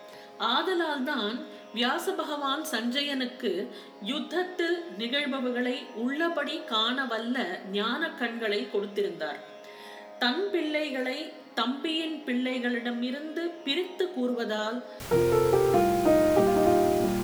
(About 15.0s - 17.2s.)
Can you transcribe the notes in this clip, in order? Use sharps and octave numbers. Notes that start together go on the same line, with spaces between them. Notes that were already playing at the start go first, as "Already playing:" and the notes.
F2 C3 F3 A#4
A4
G4
A2 G3 F4
D#4
A#2 G3 G4
F4
D#4
F4
A#2 G3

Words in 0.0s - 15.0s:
ஆதலால் தான் வியாச பகவான் சஞ்சயனுக்கு யுத்தத்தில் நிகழ்பவர்களை உள்ளபடி காண வல்ல ஞான கண்களை கொடுத்திருந்தார். தன் பிள்ளைகளை தம்பியின் பிள்ளைகளிடமிருந்து பிரித்து கூறுவதால்